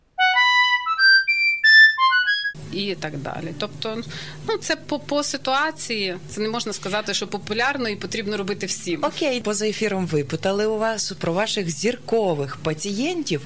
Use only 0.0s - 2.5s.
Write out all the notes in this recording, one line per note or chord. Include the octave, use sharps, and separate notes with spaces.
F#5
B5
E6
G6
D7
A6
C6
F#6
G#6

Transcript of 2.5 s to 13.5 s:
і так далі. Тобто, ну це по, по ситуації. Це не можна сказати, що популярно і потрібно робити всім. Окей, поза ефіром ви питали у вас про ваших зіркових пацієнтів.